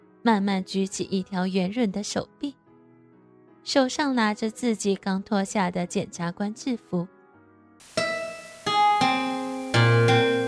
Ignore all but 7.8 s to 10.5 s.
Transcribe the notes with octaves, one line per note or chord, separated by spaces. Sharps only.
E5
G#4
C4
A#2
C4